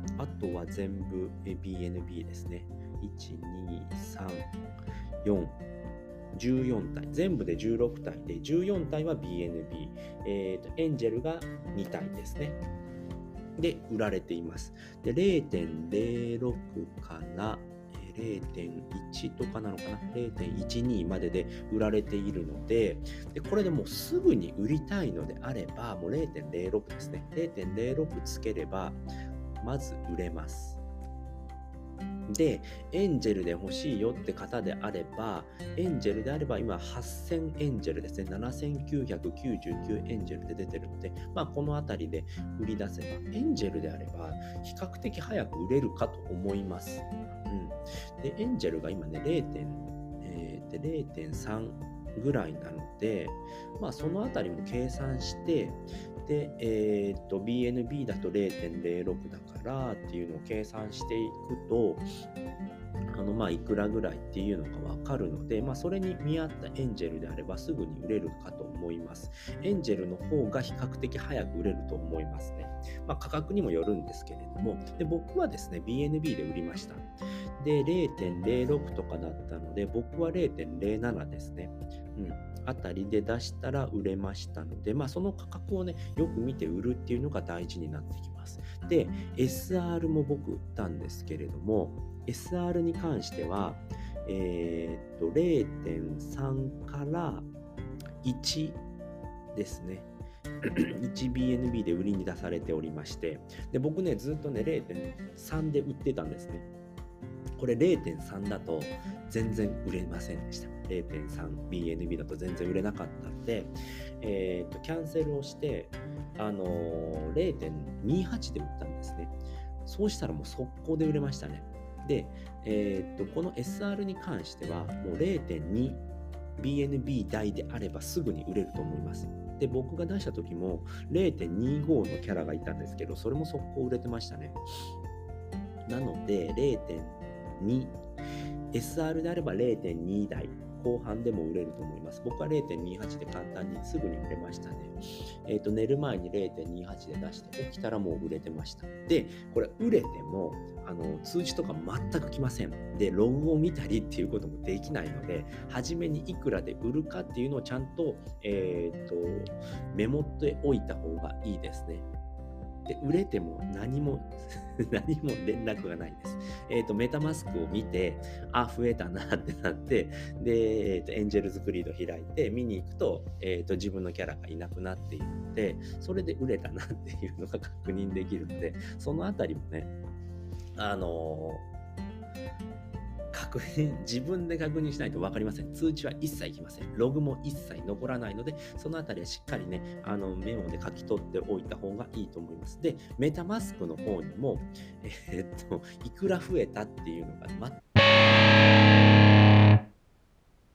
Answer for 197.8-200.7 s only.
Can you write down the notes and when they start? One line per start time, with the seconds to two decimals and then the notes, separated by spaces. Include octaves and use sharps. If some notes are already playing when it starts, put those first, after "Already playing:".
197.96 G#2 C#5